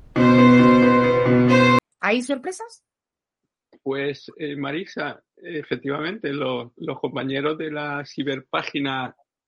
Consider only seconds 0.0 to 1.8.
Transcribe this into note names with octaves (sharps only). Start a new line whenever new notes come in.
B2 C5
B3
B2
B3
B3
B2
B3 C5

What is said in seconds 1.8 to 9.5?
¿Hay sorpresas? Pues, eh, Marisa, efectivamente, los, compañeros de la ciberpágina